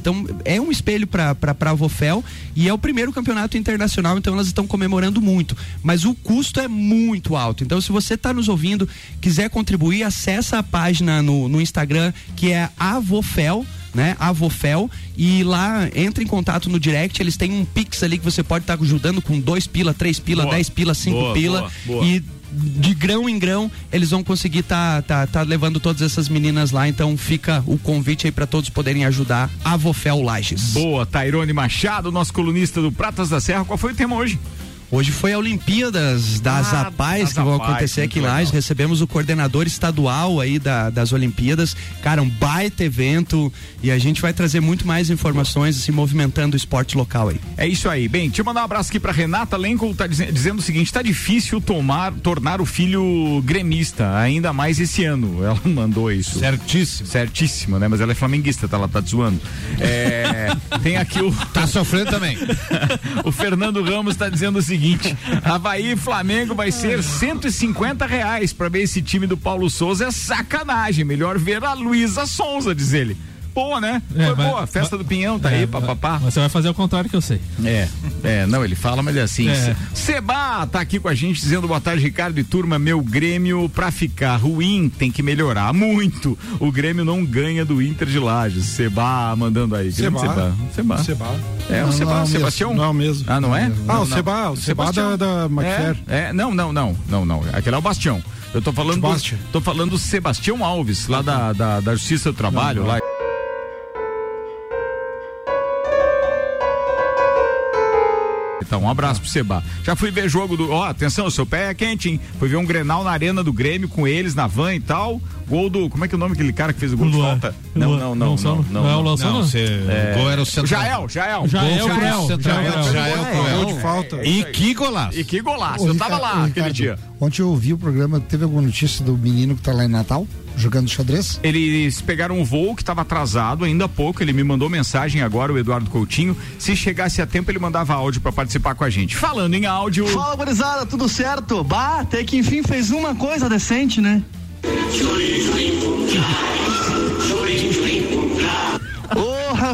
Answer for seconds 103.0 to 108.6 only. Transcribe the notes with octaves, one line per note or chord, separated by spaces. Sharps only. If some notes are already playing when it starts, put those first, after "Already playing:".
Already playing: B4 C#5
A#4 C5
A4 B4
A#4 C5
B4 C#5
D5
C#5
C5 D5
C5 D5
B4 C#5
C5
B4 C#5
B4 C#5
A#4 C5
A4 B4
G#4 A#4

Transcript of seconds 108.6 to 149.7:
e tal. Um abraço pro Seba. Já fui ver jogo do. Ó, atenção, o seu pé é quente, hein? Fui ver um grenal na arena do Grêmio com eles, na van e tal. Gol do. Como é que é o nome daquele cara que fez o gol de Luan. falta? Não, não, não. Não, não, Não é o não. Lançou, não? Não, você, É, o gol era o central. Jael, Jael. Jael. Jael. Jael. Gol de falta. E que golaço. E que golaço. Eu tava lá aquele dia. Ontem eu ouvi o programa, teve alguma notícia do menino que tá lá em Natal, jogando xadrez? Eles pegaram um voo que estava atrasado ainda há pouco. Ele me mandou mensagem agora, o Eduardo Coutinho. Se chegasse a tempo, ele mandava áudio para participar com a gente. Falando em áudio. Fala, gurizada, tudo certo? Bah, até que enfim fez uma coisa decente, né? Porra,